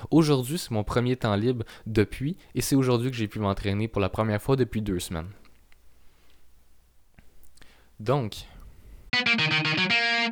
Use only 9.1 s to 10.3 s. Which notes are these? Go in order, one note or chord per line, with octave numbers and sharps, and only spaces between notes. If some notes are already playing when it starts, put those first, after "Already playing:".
B3
A#3
D#3
D#3
D#3
F#3
A#3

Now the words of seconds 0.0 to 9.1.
Aujourd'hui, c'est mon premier temps libre depuis, et c'est aujourd'hui que j'ai pu m'entraîner pour la première fois depuis deux semaines. Donc,